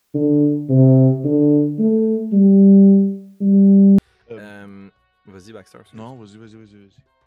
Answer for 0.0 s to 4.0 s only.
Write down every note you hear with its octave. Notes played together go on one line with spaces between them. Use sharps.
D3
C3
D3
A3
G3
G3